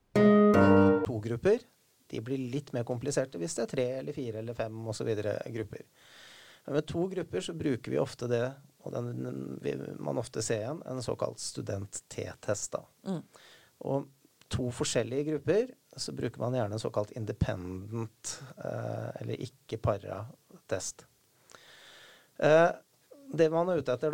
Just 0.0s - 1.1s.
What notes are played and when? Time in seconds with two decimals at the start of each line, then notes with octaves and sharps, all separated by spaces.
0.16 G#3
0.53 G2 A#4